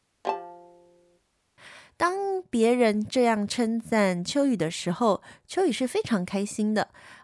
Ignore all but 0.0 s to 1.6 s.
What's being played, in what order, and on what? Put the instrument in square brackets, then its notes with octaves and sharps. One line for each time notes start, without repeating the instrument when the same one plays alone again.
[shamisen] F3 G4 A5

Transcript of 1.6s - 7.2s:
当别人这样称赞秋雨的时候，秋雨是非常开心的。